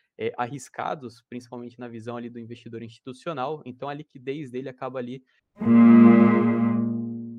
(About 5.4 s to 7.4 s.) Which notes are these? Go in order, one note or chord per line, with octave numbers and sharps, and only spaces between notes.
A#2 G#3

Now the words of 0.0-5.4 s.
é, arriscados, principalmente na visão ali do investidor institucional, então a liquidez dele acaba ali